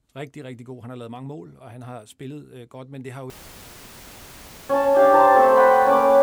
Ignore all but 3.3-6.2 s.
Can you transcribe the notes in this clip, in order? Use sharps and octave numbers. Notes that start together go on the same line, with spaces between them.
C#4 A5
D4 G4 F5
C5 D#5 A5 A#5
A3 C4 C5
D#5 F#5 G5 B5
A#3 C#4 B4 D6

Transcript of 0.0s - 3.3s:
rigtig, rigtig god. Han har lavet mange mål, og han har spillet øh, godt, men det har jo